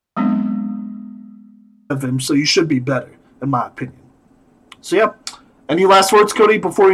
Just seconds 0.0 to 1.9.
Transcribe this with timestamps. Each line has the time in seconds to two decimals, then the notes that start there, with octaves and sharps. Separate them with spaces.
0.17 F#3 G#3 B3 C4 D4